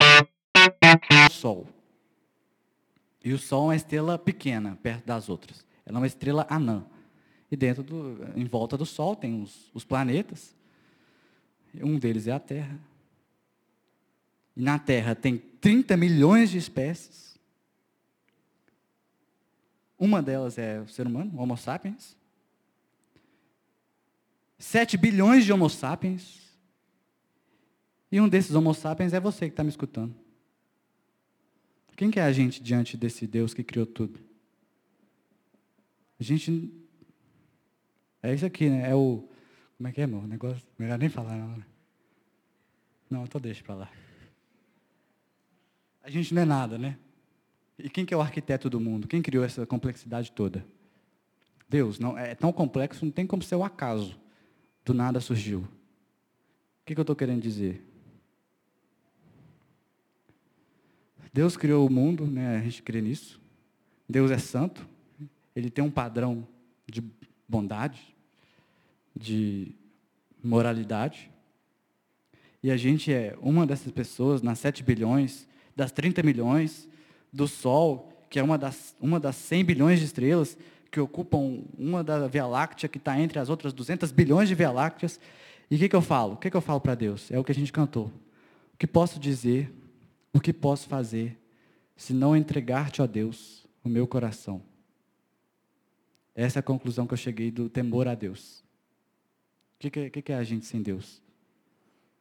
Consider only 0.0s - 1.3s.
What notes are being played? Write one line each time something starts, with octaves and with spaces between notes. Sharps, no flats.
D3
F#3
E3
D3